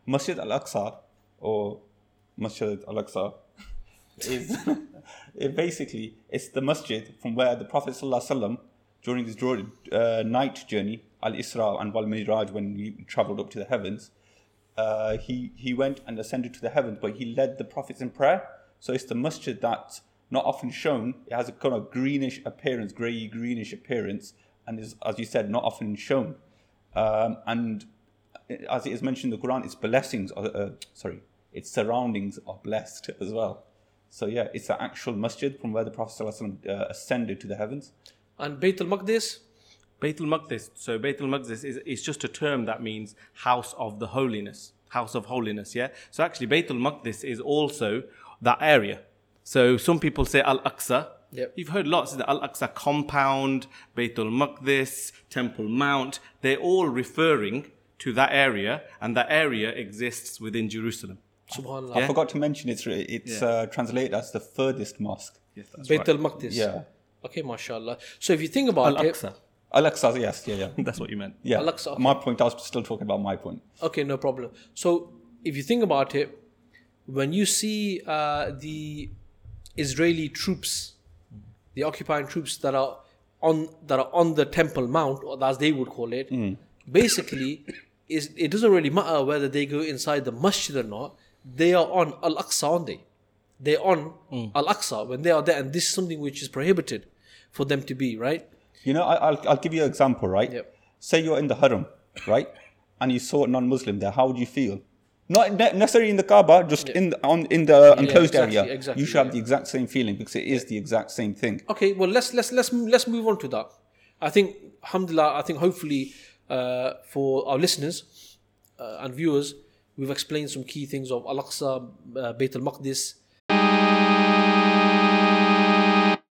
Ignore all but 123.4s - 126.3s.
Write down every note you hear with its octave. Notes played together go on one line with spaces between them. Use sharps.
G3 G#3 D#4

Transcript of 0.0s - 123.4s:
Masjid Al Aqsa or Masjid Al Aqsa is it basically it's the masjid from where the Prophet ﷺ, during his uh, night journey Al Isra and Wal Miraj when he travelled up to the heavens. Uh, he he went and ascended to the heavens, but he led the prophets in prayer. So it's the masjid that's not often shown. It has a kind of greenish appearance, grey greenish appearance, and is, as you said, not often shown. Um, and as it is mentioned in the Quran, its blessings, are, uh, sorry, its surroundings are blessed as well. So yeah, it's an actual masjid from where the Prophet ﷺ, uh, ascended to the heavens. And Bayt al Maqdis? Beit al-Maqdis. So Beit al-Maqdis is, is just a term that means house of the holiness, house of holiness. Yeah. So actually, Beit al-Maqdis is also that area. So some people say Al-Aqsa. Yep. You've heard lots of the Al-Aqsa compound, Beit al-Maqdis, Temple Mount. They're all referring to that area, and that area exists within Jerusalem. Subhanallah. I forgot to mention it's it's Yeah. uh, translated as the furthest mosque. Yes, that's Bayt al Maqdis. Yeah, Okay, mashallah. So if you think about it, Al-Aqsa. Al-Aqsa, yes, yeah, yeah. That's what you meant. Yeah, Al-Aqsa, okay. my point. I was still talking about my point. Okay, no problem. So if you think about it, when you see uh, the Israeli troops, the occupying troops that are on that are on the Temple Mount, or as they would call it, hmm. basically, is it doesn't really matter whether they go inside the masjid or not. They are on Al Aqsa, aren't they? They're on hmm. Al Aqsa when they are there, and this is something which is prohibited for them to be, right? You know, I, I'll I'll give you an example, right? Yep. Say you're in the Haram, right, and you saw a non-Muslim there. How would you feel? Not necessarily in the Kaaba, just in the, on in the enclosed exactly, area. exactly, you should have the exact same feeling because it is the exact same thing. Okay, well let's let's let's let's move on to that. I think, alhamdulillah, I think hopefully uh, for our listeners uh, and viewers, we've explained some key things of Al Aqsa, uh, Bayt al Maqdis,